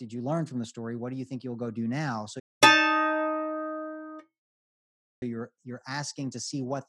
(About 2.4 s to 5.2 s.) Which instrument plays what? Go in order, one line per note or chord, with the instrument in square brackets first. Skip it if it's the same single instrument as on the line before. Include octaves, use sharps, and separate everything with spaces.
[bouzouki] D#4 A5